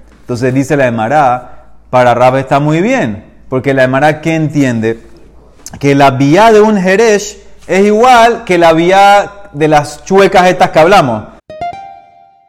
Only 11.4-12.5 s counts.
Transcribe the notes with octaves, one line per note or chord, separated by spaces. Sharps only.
D#5
F5
G5